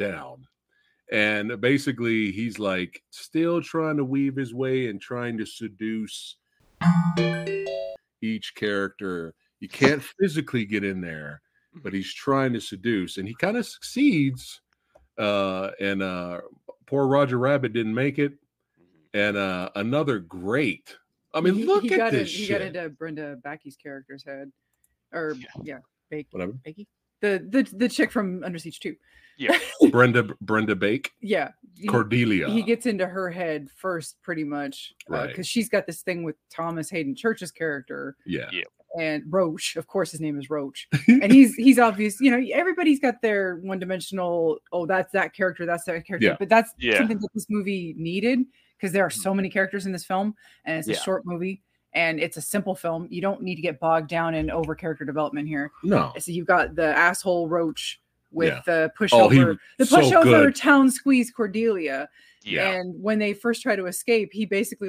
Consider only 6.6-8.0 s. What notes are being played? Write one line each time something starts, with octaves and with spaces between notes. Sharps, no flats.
E3 F3 F5 C6 F#6
E3 F4 A#4 D5
G6
G4
C#5 E5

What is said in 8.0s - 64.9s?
each character. You can't physically get in there, but he's trying to seduce and he kind of succeeds. Uh and uh poor Roger Rabbit didn't make it and uh another great. I mean, he, look he at got this it, he got into Brenda Bakke's character's head, or Yeah. yeah, Bake, Whatever. Bakey, the the the chick from Under Siege Two. Yeah. Brenda Brenda Bake, Yeah, he, Cordelia. he gets into her head first, pretty much, because Right. she's got this thing with Thomas Haden Church's character yeah. Yeah. And Roach. Of course, his name is Roach, and he's he's obvious. You know, everybody's got their one dimensional. Oh, that's that character. That's that character. Yeah. But that's Yeah. something that this movie needed because there are mm. so many characters in this film, and it's a Yeah. short movie. And it's a simple film. You don't need to get bogged down in over character development here. No. So you've got the asshole Roach with Yeah. the Oh, he pushover, the so pushover town squeeze Cordelia. Yeah. And when they first try to escape, he basically